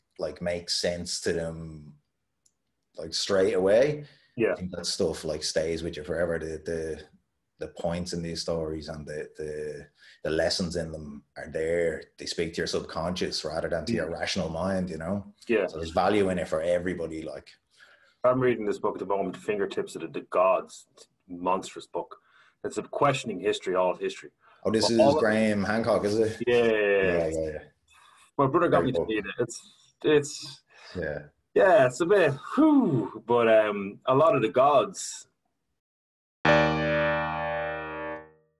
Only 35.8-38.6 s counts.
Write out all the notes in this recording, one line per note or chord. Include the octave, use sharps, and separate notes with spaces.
D#2 D5